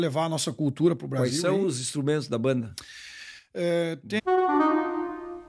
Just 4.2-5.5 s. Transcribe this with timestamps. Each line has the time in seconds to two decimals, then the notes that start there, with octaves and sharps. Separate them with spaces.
4.27 F#4
4.38 F#4
4.48 D4
4.59 D#4
4.70 F4